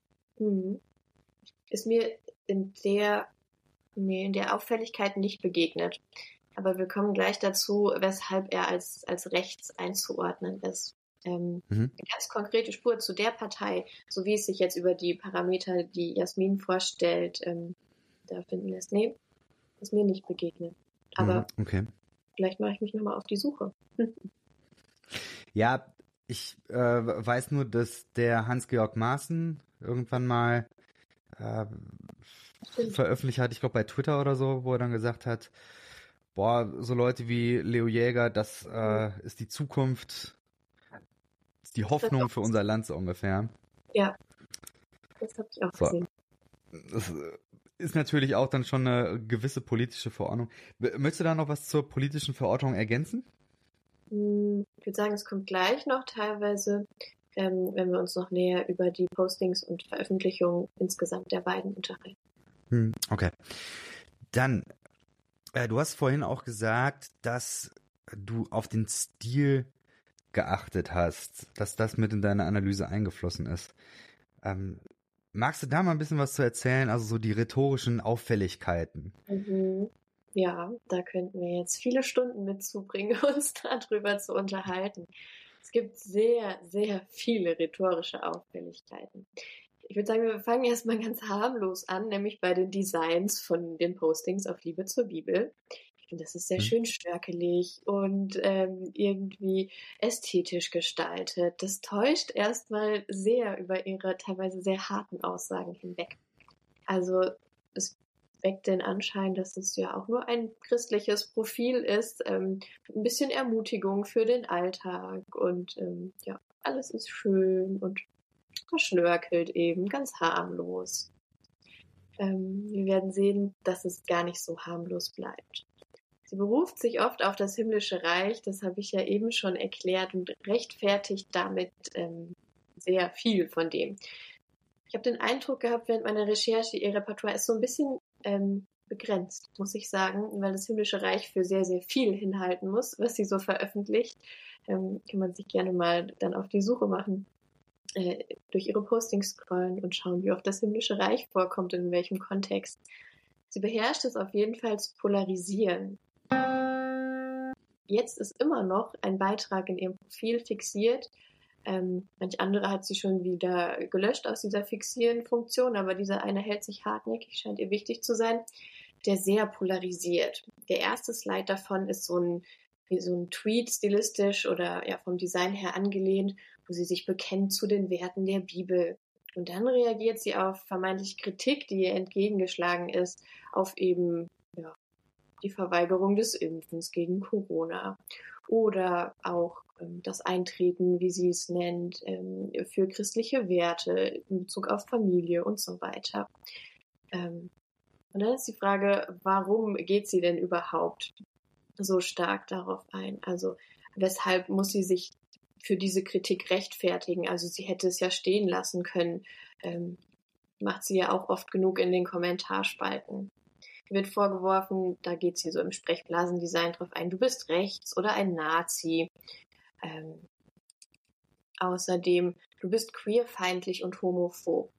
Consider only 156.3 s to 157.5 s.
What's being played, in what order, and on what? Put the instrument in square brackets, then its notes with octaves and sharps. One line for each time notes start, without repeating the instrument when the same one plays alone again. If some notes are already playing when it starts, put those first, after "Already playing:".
[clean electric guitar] C4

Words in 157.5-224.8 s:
Jetzt ist immer noch ein Beitrag in ihrem Profil fixiert. Ähm, manch andere hat sie schon wieder gelöscht aus dieser fixieren Funktion, aber dieser eine hält sich hartnäckig, scheint ihr wichtig zu sein der sehr polarisiert. Der erste Slide davon ist so ein wie so ein Tweet stilistisch oder ja vom Design her angelehnt, wo sie sich bekennt zu den Werten der Bibel. Und dann reagiert sie auf vermeintliche Kritik, die ihr entgegengeschlagen ist, auf eben ja, die Verweigerung des Impfens gegen Corona oder auch ähm, das Eintreten, wie sie es nennt, ähm, für christliche Werte in Bezug auf Familie und so weiter. Ähm, und dann ist die Frage, warum geht sie denn überhaupt so stark darauf ein? Also weshalb muss sie sich für diese Kritik rechtfertigen? Also sie hätte es ja stehen lassen können. Ähm, macht sie ja auch oft genug in den Kommentarspalten. Wird vorgeworfen, da geht sie so im Sprechblasendesign drauf ein, du bist rechts oder ein Nazi. Ähm, außerdem, du bist queerfeindlich und homophob.